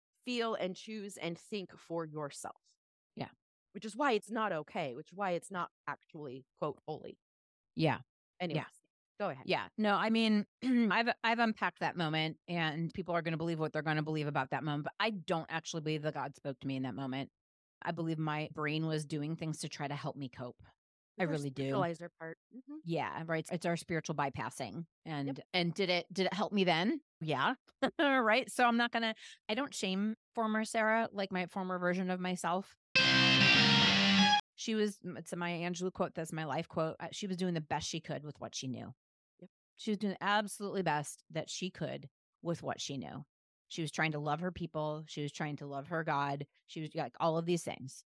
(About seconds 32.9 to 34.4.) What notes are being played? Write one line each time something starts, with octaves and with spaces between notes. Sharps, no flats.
C2 C5
C2 G4
C#2 A#4
G2
G#5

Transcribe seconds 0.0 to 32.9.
feel and choose and think for yourself. Yeah. Which is why it's not okay, which is why it's not actually, quote, holy. Yeah. Anyways. Yeah. Go ahead. Yeah. No, I mean, I've I've unpacked that moment and people are going to believe what they're going to believe about that moment, but I don't actually believe that God spoke to me in that moment. I believe my brain was doing things to try to help me cope. I really do. part. Mm-hmm. Yeah, right. It's our spiritual bypassing. And yep. and did it did it help me then? Yeah. right. So I'm not gonna I don't shame former Sarah, like my former version of myself.